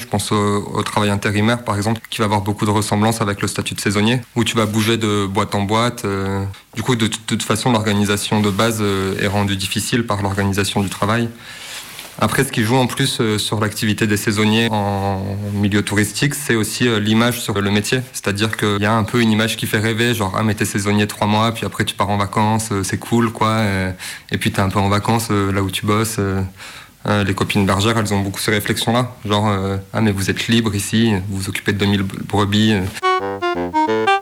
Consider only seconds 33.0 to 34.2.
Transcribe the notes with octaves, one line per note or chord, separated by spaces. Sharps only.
F#4
G2
F4
F2
D#4
A2
G4